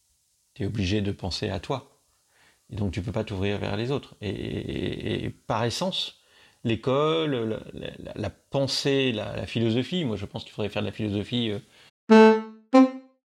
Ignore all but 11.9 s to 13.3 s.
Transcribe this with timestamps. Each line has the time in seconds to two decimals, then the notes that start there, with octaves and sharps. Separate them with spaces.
12.10 A3
12.74 C4